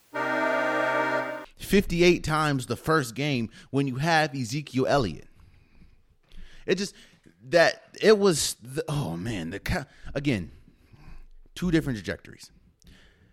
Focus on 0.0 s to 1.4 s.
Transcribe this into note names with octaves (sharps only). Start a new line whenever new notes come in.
C3 D4 D#4 A#4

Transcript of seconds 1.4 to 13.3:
58 times the first game when you have Ezekiel Elliott? It just that it was the, oh man the again two different trajectories.